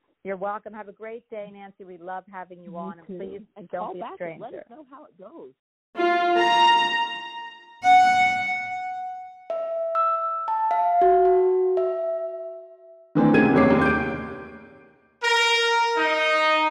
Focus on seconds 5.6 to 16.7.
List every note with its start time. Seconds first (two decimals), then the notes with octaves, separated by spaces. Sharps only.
5.97 F4
6.38 A#5
7.84 F#5
9.50 E5
9.95 E6
10.48 A5
10.71 F5
11.01 F#4
11.25 F#4
11.77 E5
13.15 D#3 E3 C4 D4
13.33 C#2 A2 C3 A#3 G#6 D#7
13.53 F#1 E2 C3 C#5 D6 C7
13.70 D#2
13.81 G6 D7
15.22 A#4
15.97 D#4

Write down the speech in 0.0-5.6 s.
You're welcome. Have a great day, Nancy. We love having you You on, and too. please And don't call be a back and let us know how it goes.